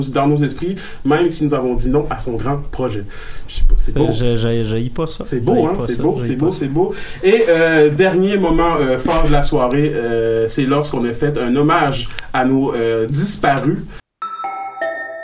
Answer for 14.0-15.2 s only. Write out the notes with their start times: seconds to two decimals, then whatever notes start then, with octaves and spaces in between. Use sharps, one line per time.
14.22 E6
14.44 G5
14.81 E5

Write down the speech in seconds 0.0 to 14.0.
dans nos esprits, même si nous avons dit non à son grand projet. Je sais pas, c'est beau. J'haïs pas ça. C'est beau, hein? C'est beau, c'est beau, c'est beau. Et euh, dernier moment euh, fort de la soirée, euh, c'est lorsqu'on a fait un hommage à nos disparus.